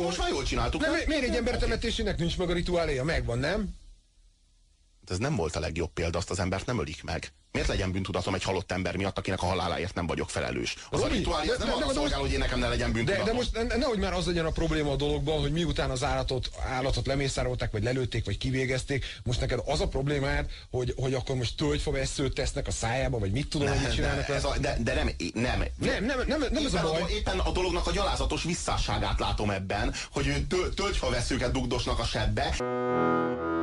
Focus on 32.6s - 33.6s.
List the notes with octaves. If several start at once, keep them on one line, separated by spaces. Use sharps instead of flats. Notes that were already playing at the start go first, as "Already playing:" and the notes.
Already playing: B2
E2
E2